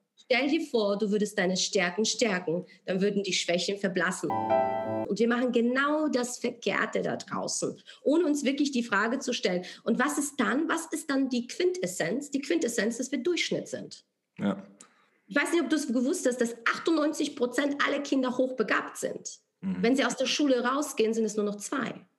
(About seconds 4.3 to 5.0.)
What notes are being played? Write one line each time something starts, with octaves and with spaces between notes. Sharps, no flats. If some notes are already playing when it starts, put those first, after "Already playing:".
Already playing: A2 G3 G5 A5 B5
G3 E5 G5
A2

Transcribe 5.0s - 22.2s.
Und wir machen genau das Verkehrte da draußen, ohne uns wirklich die Frage zu stellen. Und was ist dann? Was ist dann die Quintessenz? Die Quintessenz, dass wir Durchschnitt sind. Ja. Ich weiß nicht, ob du es gewusst hast, dass 98 Prozent aller Kinder hochbegabt sind. Mhm. Wenn sie aus der Schule rausgehen, sind es nur noch zwei.